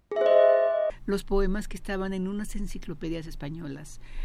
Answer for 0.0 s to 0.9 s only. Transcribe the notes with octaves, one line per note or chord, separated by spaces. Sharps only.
G#4 C5 D#5 E5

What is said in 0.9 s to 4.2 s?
los poemas que estaban en unas enciclopedias españolas